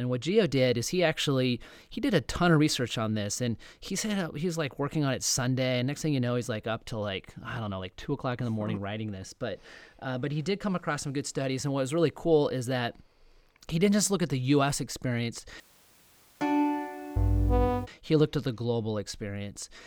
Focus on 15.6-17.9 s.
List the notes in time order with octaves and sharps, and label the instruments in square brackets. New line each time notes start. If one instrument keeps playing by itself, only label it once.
[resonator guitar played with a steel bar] D4 F#4
[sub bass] A1 [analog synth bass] G2
[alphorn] B3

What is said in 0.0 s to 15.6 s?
And what Gio did is he actually he did a ton of research on this, and he said he was like working on it Sunday. And next thing you know, he's like up to like I don't know, like two o'clock in the morning writing this. But uh, but he did come across some good studies. And what was really cool is that he didn't just look at the US experience,